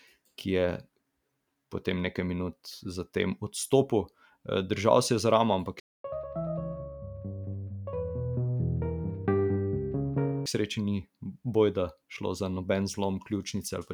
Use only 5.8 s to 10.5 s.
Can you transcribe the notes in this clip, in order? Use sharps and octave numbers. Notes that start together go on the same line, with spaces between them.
C#5
C#2 D#5
C#5
E3 E5
D#5
C#2 C#5
C#2
G2
G2
G2
G2
C#5
E2 B4
B2
B2
E2
E3 A#4
G2
G2 G4
G2
C#2
C#3
C#3 A#4